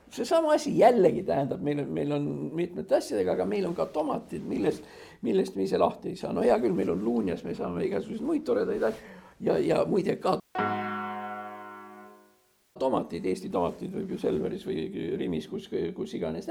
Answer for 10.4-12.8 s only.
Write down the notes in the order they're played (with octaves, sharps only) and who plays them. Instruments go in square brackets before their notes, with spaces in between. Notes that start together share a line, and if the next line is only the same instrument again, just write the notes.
[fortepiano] G#2 F#4